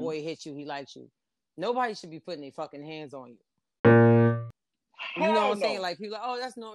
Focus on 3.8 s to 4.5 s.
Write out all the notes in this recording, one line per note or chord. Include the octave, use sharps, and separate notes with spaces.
A#2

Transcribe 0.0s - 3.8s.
boy hits you, he likes you. Nobody should be putting their fucking hands on you.